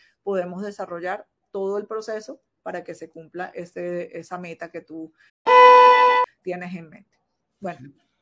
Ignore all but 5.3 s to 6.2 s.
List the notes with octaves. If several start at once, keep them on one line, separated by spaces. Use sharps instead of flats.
B4 A5